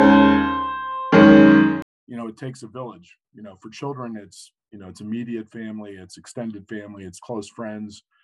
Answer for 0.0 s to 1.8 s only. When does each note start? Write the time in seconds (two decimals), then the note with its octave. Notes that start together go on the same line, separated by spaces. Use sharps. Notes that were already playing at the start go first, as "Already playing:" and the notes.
Already playing: D#2 C#3 G#3 C#4 C5
1.12 F#2 D#3 G#3 C#4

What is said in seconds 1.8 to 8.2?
you know, it takes a village. You know, for children, it's you know, it's immediate family, it's extended family, it's close friends,